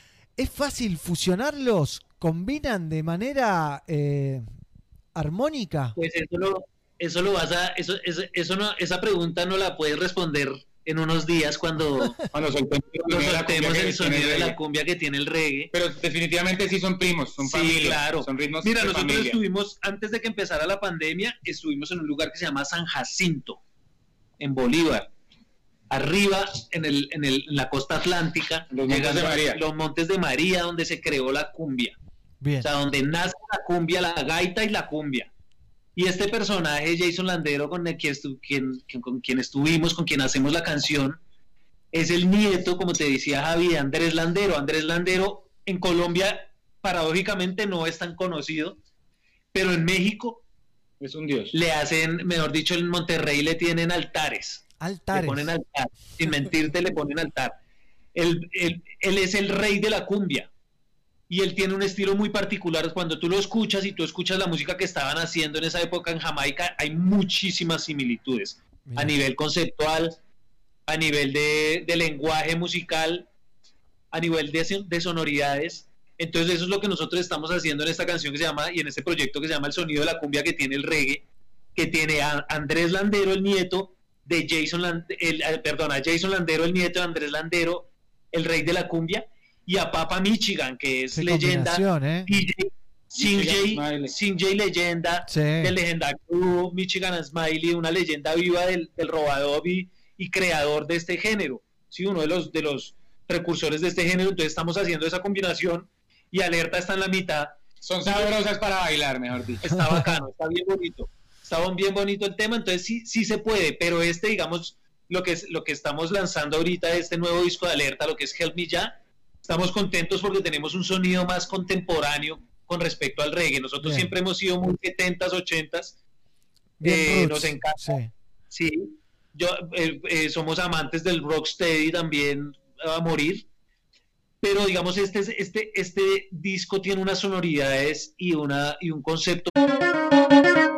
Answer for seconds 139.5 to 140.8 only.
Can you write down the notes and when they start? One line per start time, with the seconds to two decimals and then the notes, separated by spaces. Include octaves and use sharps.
139.56 C#4
139.67 C4
139.81 F4
139.94 D#4
140.11 C#4
140.30 C#4
140.44 F4
140.55 D#4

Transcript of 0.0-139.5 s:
¿Es fácil fusionarlos? ¿Combinan de manera eh, armónica? Pues eso lo, eso lo vas a, eso, eso, eso no, esa pregunta no la puedes responder en unos días cuando, Cuando soltemos, cuando soltemos el sonido de la cumbia que tiene el reggae. Pero definitivamente sí son primos, son Sí, familia. claro. Son ritmos Mira, de nosotros familia. estuvimos, antes de que empezara la pandemia, estuvimos en un lugar que se llama San Jacinto, en Bolívar. Arriba, en, el, en, el, en la costa atlántica, Los Montes de María. los Montes de María, donde se creó la cumbia. Bien. O sea, donde nace la cumbia, la gaita y la cumbia. Y este personaje, Jason Landero, con el que estu- quien, quien- con quien estuvimos, con quien hacemos la canción, es el nieto, como te decía Javi, de Andrés Landero. Andrés Landero en Colombia, paradójicamente, no es tan conocido, pero en México Es un dios. le hacen, mejor dicho, en Monterrey le tienen altares. Altares. Le ponen altar. Sin mentirte, le ponen altar. Él, él- él es el rey de la cumbia. Y él tiene un estilo muy particular. Cuando tú lo escuchas y tú escuchas la música que estaban haciendo en esa época en Jamaica, hay muchísimas similitudes. A nivel conceptual, a nivel de, de lenguaje musical, a nivel de, son- de sonoridades. Entonces eso es lo que nosotros estamos haciendo en esta canción que se llama, y en este proyecto que se llama El Sonido de la Cumbia, que tiene el reggae, que tiene a Andrés Landero, el nieto de Jason Land- el, eh, perdón, a Jason Landero, el nieto de Andrés Landero, el rey de la cumbia, y a Papa Michigan, que es Qué leyenda, ¿eh? DJ, Sin Jay, Sin Jay leyenda, Sí. del legendario Michigan and Smiley, una leyenda viva del, del robador y, y creador de este género, sí, uno de los, de los precursores de este género, entonces estamos haciendo esa combinación y Alerta está en la mitad. Son sabrosas para bailar, mejor dicho. Está bacano, está bien bonito. Está bien bonito el tema, entonces sí, sí se puede, pero este, digamos, lo que, es, lo que estamos lanzando ahorita, este nuevo disco de Alerta, lo que es Help Me Ya, estamos contentos porque tenemos un sonido más contemporáneo con respecto al reggae. Nosotros Bien. siempre hemos sido muy 70s, 80s. Bien Eh, nos encanta. sí. Sí, yo, eh, eh, somos amantes del rocksteady también a morir. Pero digamos, este, es- este, este disco tiene unas sonoridades y, una, y un concepto